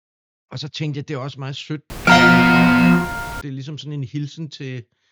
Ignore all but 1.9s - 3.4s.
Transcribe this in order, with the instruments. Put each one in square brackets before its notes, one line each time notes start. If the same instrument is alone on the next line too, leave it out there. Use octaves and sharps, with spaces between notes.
[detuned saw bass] F3 [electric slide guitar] B3 F#4 [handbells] F5 A#5 D7 [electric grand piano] F6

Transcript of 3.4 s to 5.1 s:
Det er ligesom sådan en hilsen til